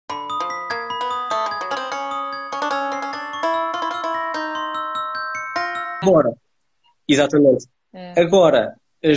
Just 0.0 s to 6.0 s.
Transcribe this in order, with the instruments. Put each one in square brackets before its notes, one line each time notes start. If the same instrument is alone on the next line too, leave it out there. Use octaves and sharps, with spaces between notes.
[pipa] D3 [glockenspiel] B5
[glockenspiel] D#6
[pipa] F3
[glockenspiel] B6
[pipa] A#3 [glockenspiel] G#6
[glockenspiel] B5
[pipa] B3
[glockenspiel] D#6
[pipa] A3 [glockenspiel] D#6
[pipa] G#3
[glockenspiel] G#6
[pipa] F#3
[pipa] C#4 [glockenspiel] F#7
[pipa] C4
[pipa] C#4 [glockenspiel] C#7
[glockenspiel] D#6
G#6
[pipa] C#4 [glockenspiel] C#6
[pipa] D4
[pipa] C#4 [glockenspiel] E6
[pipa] C4 [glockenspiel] C7
[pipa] C#4
[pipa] D4 [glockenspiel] A6
[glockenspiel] C#6
[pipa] E4
[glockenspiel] E6
[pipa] F4 [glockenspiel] C6
[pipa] E4
[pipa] F4 [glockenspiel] E6
[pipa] E4
[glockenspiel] A#6
[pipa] D#4 [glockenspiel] G6
[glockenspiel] C6
E6
E6
G6
C#7
[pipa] F4 [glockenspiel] A#6
[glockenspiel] E6